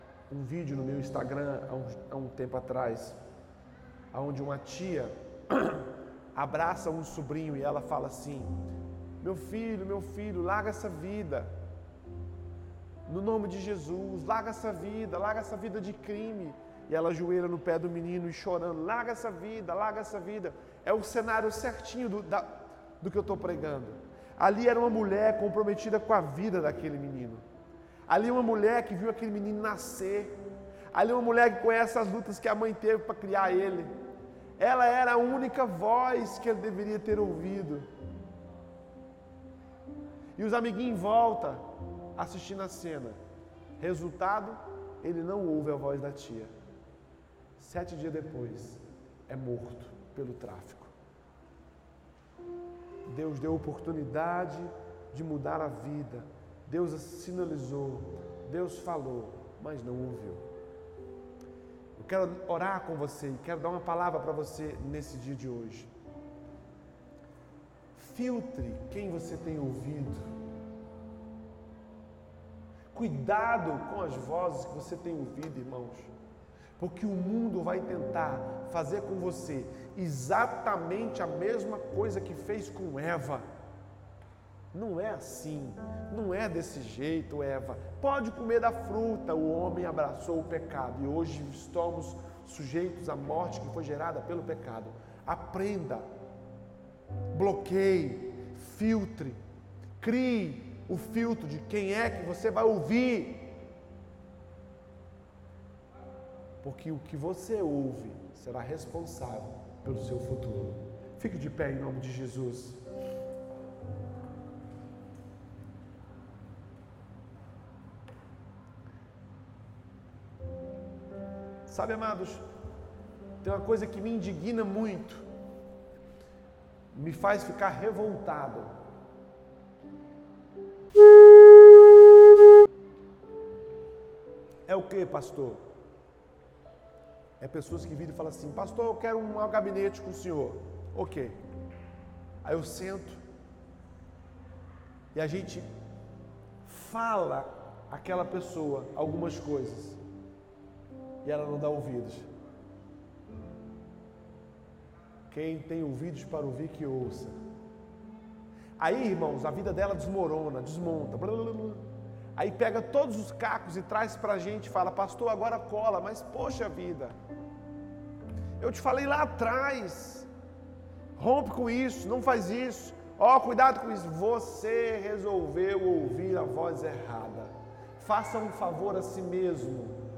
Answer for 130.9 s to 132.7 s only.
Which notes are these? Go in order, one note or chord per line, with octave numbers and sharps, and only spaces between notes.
G#4
G#4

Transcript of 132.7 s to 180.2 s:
É o que, pastor? É pessoas que viram e falam assim: Pastor, eu quero um gabinete com o senhor. Ok. Aí eu sento e a gente fala aquela pessoa algumas coisas e ela não dá ouvidos. Quem tem ouvidos para ouvir, que ouça. Aí, irmãos, a vida dela desmorona, desmonta. Blá, blá, blá. Aí pega todos os cacos e traz para a gente e fala, pastor, agora cola, mas poxa vida. Eu te falei lá atrás. Rompe com isso, não faz isso. Ó, oh, cuidado com isso. Você resolveu ouvir a voz errada. Faça um favor a si mesmo.